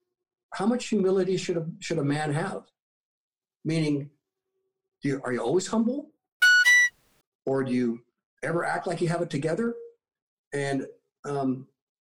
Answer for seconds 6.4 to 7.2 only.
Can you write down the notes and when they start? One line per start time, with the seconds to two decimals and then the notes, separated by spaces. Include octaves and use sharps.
6.42 F#6
6.65 B6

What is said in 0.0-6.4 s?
how much humility should a, should a man have? Meaning, do you, are you always humble,